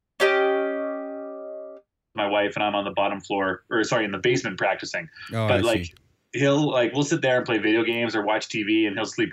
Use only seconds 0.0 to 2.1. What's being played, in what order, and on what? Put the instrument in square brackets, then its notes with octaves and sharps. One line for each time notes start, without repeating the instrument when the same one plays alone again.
[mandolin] C#4 G4 D#5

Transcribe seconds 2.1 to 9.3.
my wife, and I'm on the bottom floor, or sorry, in the basement practicing. Oh, but I like, see he'll like we'll sit there and play video games or watch TV and he'll sleep